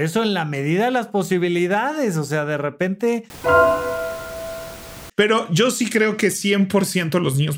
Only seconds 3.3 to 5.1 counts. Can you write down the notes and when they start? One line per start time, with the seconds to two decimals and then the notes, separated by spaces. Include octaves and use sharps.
3.44 B4 E5 C6 F6